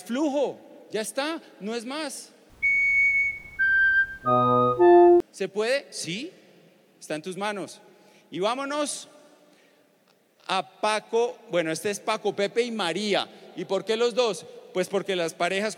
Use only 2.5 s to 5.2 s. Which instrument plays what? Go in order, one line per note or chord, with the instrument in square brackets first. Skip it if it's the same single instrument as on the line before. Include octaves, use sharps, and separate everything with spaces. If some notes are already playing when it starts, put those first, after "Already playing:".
[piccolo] C#7
G6
[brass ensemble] B2 [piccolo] D#6
[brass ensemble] F4 [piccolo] A5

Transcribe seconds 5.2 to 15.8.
¿Se puede? Sí, está en tus manos. Y vámonos a Paco, bueno, este es Paco, Pepe y María. ¿Y por qué los dos? Pues porque las parejas